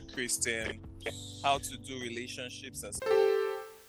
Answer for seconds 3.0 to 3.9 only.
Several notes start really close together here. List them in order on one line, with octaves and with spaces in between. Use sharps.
C5 A4 G4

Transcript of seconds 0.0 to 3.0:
a Christian, how to do relationships as